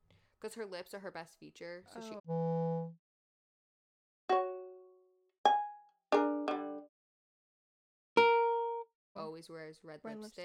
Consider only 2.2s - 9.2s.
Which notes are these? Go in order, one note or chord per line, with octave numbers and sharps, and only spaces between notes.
E3
F#4 C#5
G#5
D4 G#4 A#4
D3 G3
A#4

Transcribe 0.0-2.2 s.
because her lips are her best feature, so she Oh.